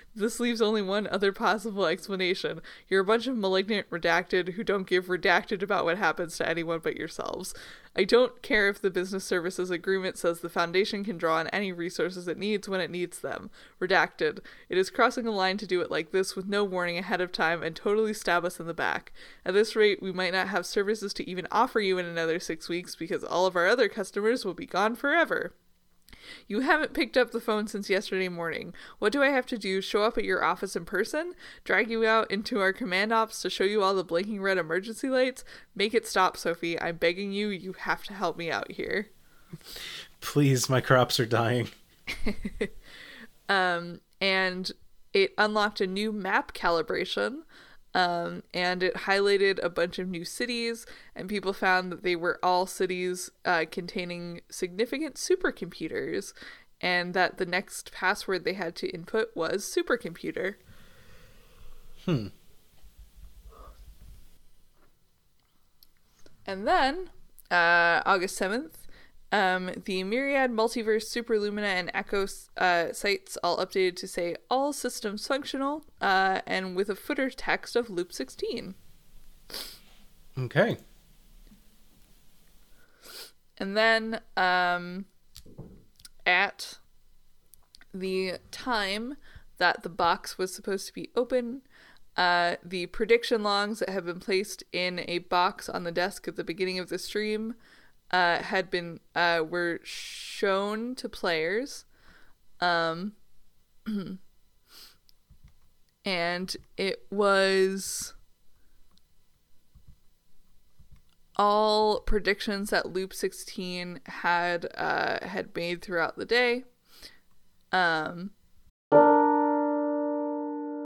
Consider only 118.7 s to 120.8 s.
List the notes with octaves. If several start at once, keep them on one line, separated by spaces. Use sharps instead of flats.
D4 A#4